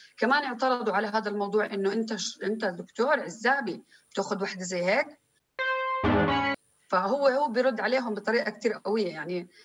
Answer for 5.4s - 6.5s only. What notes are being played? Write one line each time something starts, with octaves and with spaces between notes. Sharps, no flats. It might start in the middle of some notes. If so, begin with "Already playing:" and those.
C5
E2 G#2 D4
C#4 B5 C#7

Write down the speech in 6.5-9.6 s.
فهو هو بيرد عليهم بطريقة كثير قوية يعني